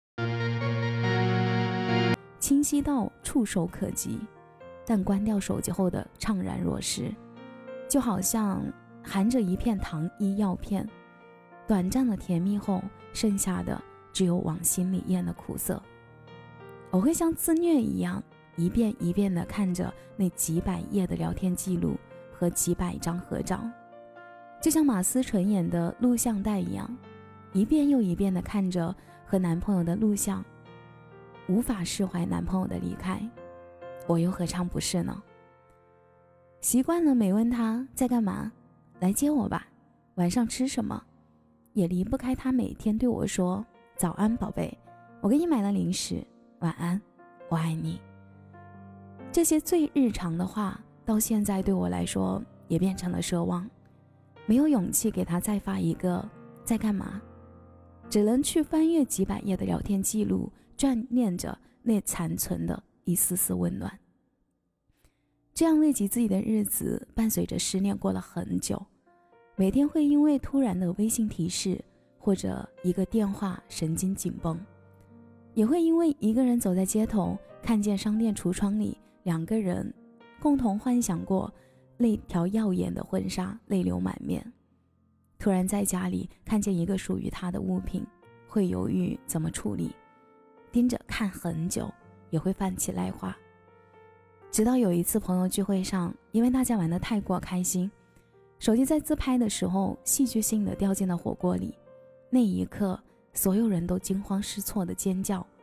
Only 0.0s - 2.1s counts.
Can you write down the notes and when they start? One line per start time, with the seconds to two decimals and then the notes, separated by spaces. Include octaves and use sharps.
0.18 A#2 F4
0.40 A#4
0.61 A#2 C#5
0.82 A#4
1.03 F#3 A#4
1.46 A#3
1.88 A#2 F4